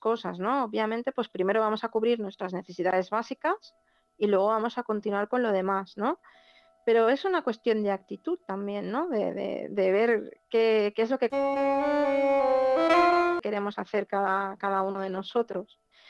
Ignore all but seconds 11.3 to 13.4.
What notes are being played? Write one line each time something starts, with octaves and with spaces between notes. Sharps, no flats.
C#4
C#4
D4
C#4
C4
E4
E4
F4
F4